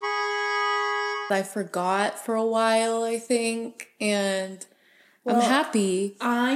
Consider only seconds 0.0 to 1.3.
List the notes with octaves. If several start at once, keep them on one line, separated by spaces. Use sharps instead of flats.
G#4 B5 C#6